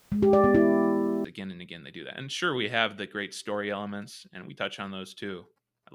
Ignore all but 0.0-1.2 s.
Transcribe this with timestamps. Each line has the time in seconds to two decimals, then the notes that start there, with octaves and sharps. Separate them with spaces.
0.12 G#3
0.22 G4
0.33 D5
0.44 B3
0.55 E4